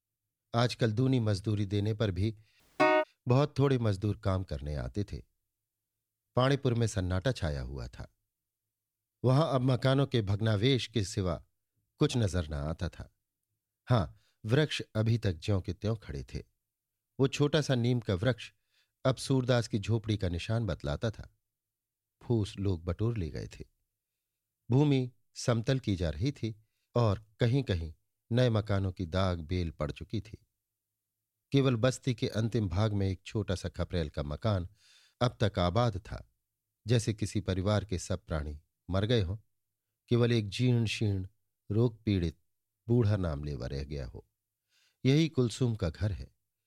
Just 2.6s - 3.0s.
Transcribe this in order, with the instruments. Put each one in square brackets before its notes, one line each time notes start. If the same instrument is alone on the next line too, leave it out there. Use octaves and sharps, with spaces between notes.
[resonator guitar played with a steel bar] D#4 F#4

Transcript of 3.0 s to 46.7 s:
बहुत थोड़े मजदूर काम करने आते थे। पाणीपुर में सन्नाटा छाया हुआ था। वहाँ अब मकानों के भग्नावेश के सिवा कुछ नज़र न आता था। हाँ वृक्ष अभी तक ज्यों के त्यों खड़े थे। वो छोटा सा नीम का वृक्ष अब सूरदास की झोपड़ी का निशान बतलाता था। फूस लोग बटोर ले गए थे। भूमि समतल की जा रही थी और कहीं कहीं नए मकानों की दाग बेल पड़ चुकी थी। केवल बस्ती के अंतिम भाग में एक छोटा सा खपरेल का मकान अब तक आबाद था। जैसे किसी परिवार के सब प्राणी मर गए हों, केवल एक जीर्ण शीर्ण रोग पीड़ित बूढ़ा नाम लेवा रह गया हो। यही कुलसुम का घर है,